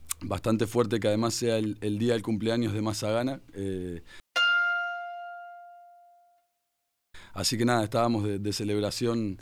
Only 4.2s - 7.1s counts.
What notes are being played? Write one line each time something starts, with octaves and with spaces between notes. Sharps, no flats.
F5 F6